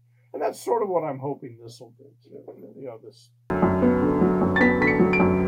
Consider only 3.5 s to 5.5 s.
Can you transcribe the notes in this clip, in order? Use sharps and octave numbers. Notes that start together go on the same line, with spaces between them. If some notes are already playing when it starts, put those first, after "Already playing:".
Already playing: F#2 D3 F#3
F#2
B3
D3
F#3
F#2
A6
B3 B6
D3 B6
C#7
F#3
D7
F#2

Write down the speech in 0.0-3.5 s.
And that's sort of what I'm hoping this will do too. You know, this